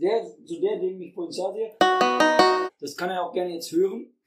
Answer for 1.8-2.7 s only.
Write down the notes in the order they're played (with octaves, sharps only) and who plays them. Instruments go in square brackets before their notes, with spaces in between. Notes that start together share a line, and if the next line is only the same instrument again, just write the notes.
[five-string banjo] F#4
B3
D#4
F#4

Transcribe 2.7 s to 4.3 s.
Das kann er auch gerne jetzt hören.